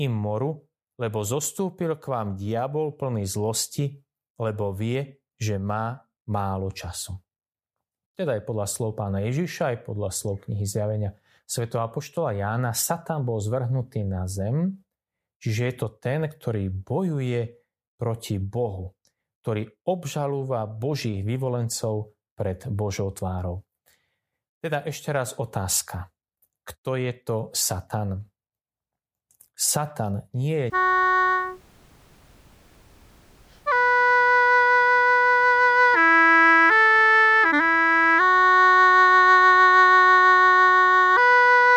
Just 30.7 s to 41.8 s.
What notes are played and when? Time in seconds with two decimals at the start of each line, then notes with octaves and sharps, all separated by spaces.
30.74 F#4
33.67 D5
33.72 B4
35.95 E4
36.70 A4
37.45 E4
37.52 D4
37.60 E4
38.19 F#4
41.17 B4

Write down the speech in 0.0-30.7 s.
i moru, lebo zostúpil k vám diabol plný zlosti, lebo vie, že má málo času. Teda aj podľa slov pána Ježiša, aj podľa slov knihy zjavenia Sv. Apoštola Jána, Satan bol zvrhnutý na zem, čiže je to ten, ktorý bojuje proti Bohu, ktorý obžalúva Božích vyvolencov pred Božou tvárou. Teda ešte raz otázka. Kto je to Satan? Satan nie je